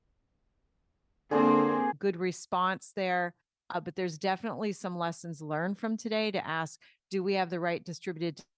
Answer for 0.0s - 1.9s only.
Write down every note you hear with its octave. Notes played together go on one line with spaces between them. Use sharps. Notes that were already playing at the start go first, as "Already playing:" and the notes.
D3 A#3 C4 G#4 C5 D#6